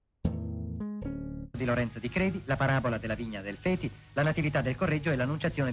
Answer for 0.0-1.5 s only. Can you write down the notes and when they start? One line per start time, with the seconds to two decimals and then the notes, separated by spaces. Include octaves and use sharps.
0.24 E2 A2 D#3 E3
0.80 G#3
1.01 D1 C#4